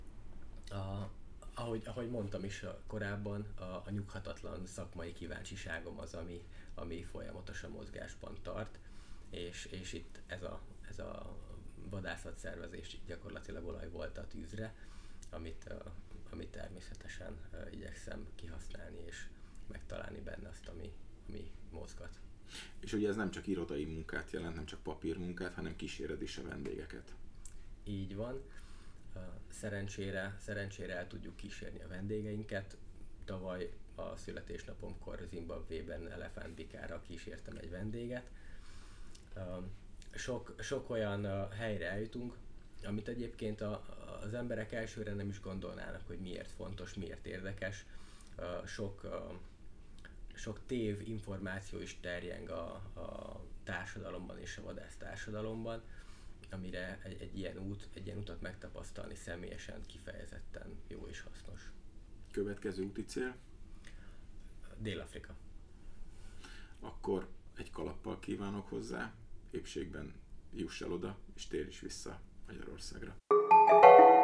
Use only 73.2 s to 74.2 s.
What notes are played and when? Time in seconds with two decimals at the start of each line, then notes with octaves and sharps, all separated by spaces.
73.31 G#4
73.51 A5
73.67 G#4 E5 G#5
73.83 B4 C#5 F5 F#5 A5 C#6
73.99 E4